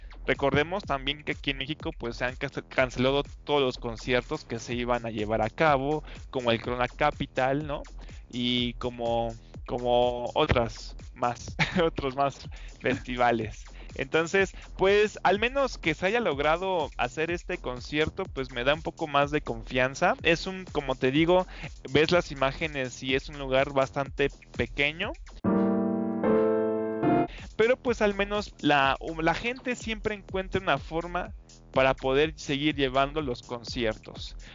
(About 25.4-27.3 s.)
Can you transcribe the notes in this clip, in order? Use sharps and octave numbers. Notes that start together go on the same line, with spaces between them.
A2 G3 A#3
A2 A3 A4 C5
C3 D#3 A3 F4 A4